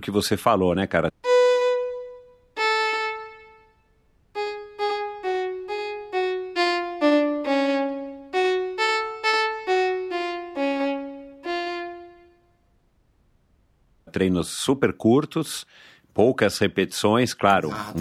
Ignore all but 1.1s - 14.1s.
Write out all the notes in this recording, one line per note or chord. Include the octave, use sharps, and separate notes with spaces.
B4
A4
G#4
G#4
F#4
G#4
F#4
F4
D4
C#4
F#4
A4
A4
F#4
F4
C#4
F4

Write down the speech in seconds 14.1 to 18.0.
Treinos super curtos, poucas repetições, claro, Exato.